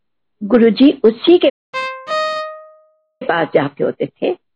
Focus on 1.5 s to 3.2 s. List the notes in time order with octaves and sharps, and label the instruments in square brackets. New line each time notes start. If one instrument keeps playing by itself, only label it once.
[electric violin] C5
D#5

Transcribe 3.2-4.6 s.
पास जाके होते थे।